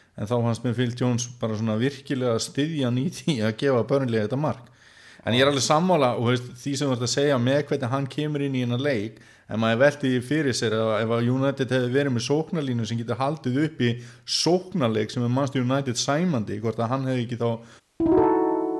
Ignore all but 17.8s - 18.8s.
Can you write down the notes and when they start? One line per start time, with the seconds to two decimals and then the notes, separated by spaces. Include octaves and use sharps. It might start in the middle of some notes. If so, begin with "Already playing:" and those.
18.00 E4
18.06 D#4
18.12 F#4
18.17 A4
18.23 F#5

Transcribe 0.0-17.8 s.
en þá hans með Phil Jones bara svona virkilega styðjan í því að gefa börnlega þetta mark. En ég er alveg sammála og veist, því sem þú ert að segja með hvernig hann kemur inn í hennar leik en maður veldi fyrir sér ef að United hefði verið með sóknarlínu sem getur haldið upp í sóknarleik sem er mannstu United sæmandi hvort að hann hefði ekki þá